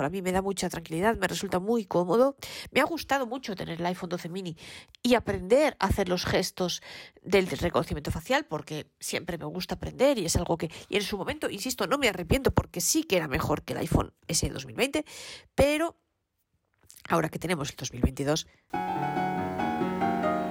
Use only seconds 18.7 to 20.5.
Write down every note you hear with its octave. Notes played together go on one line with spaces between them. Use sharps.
F#3 F#5 G#5
G5 A5
D3
F#5 G#5
F#3 F#5 G#5
F#2
D#2 F#5 G#5
F#3
D#2 F5 G5
D#2 D#5 F5